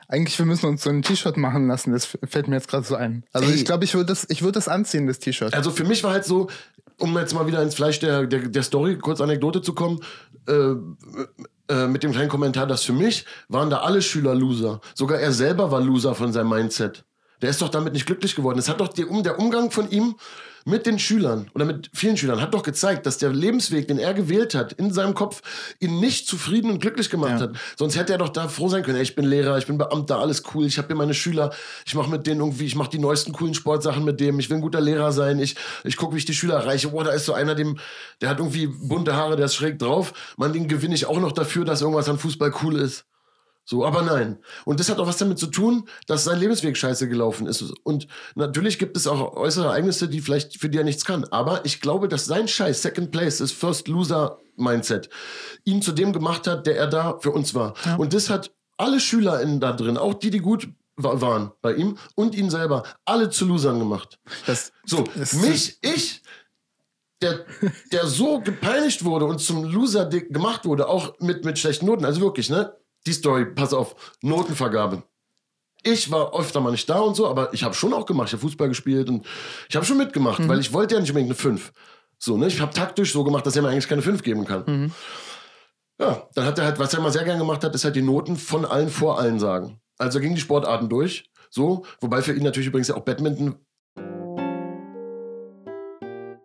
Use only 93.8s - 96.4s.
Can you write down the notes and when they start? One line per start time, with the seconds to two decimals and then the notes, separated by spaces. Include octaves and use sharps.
93.97 G2 F3
94.37 G3 C#4 A5
94.95 A#4
95.67 E4 G4
96.02 A#2 G4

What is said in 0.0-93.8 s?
Eigentlich, wir müssen uns so ein T-Shirt machen lassen. Das fällt mir jetzt gerade so ein. Also Ey. ich glaube, ich würde das, ich würde das anziehen, das T-Shirt. Also für mich war halt so, um jetzt mal wieder ins Fleisch der, der, der Story, kurz Anekdote zu kommen, äh, äh, mit dem kleinen Kommentar, dass für mich waren da alle Schüler Loser. Sogar er selber war Loser von seinem Mindset. Der ist doch damit nicht glücklich geworden. Es hat doch die, um, der Umgang von ihm mit den Schülern oder mit vielen Schülern hat doch gezeigt, dass der Lebensweg, den er gewählt hat, in seinem Kopf ihn nicht zufrieden und glücklich gemacht ja. hat. Sonst hätte er doch da froh sein können. Ey, ich bin Lehrer, ich bin Beamter, alles cool. Ich habe hier meine Schüler. Ich mache mit denen irgendwie, ich mache die neuesten coolen Sportsachen mit dem. Ich will ein guter Lehrer sein. Ich, ich gucke, wie ich die Schüler erreiche. Boah, da ist so einer, dem, der hat irgendwie bunte Haare, der ist schräg drauf. Man, den gewinne ich auch noch dafür, dass irgendwas an Fußball cool ist. So, aber nein. Und das hat auch was damit zu tun, dass sein Lebensweg scheiße gelaufen ist. Und natürlich gibt es auch äußere Ereignisse, die vielleicht für die er nichts kann. Aber ich glaube, dass sein Scheiß Second Place, das First Loser Mindset, ihn zu dem gemacht hat, der er da für uns war. Ja. Und das hat alle Schüler in da drin, auch die, die gut waren bei ihm und ihn selber, alle zu Losern gemacht. Das, so, das mich, ich, der, der so gepeinigt wurde und zum Loser gemacht wurde, auch mit, mit schlechten Noten, also wirklich, ne? Die Story, pass auf, Notenvergabe. Ich war öfter mal nicht da und so, aber ich habe schon auch gemacht. Ich habe Fußball gespielt und ich habe schon mitgemacht, mhm. weil ich wollte ja nicht unbedingt eine 5. So, ne? Ich habe taktisch so gemacht, dass er mir eigentlich keine 5 geben kann. Mhm. Ja, dann hat er halt, was er immer sehr gern gemacht hat, ist halt die Noten von allen vor allen sagen. Also ging die Sportarten durch. So, wobei für ihn natürlich übrigens ja auch Badminton